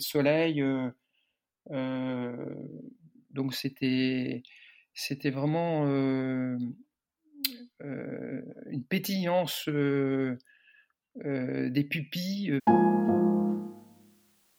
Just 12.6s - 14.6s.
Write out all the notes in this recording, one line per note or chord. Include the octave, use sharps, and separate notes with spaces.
G#2 F3 A#3 G#5
G#2 F3 A#3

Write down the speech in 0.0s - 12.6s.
soleil. Euh, euh, donc c'était c'était vraiment euh, euh une pétillance euh, des pupilles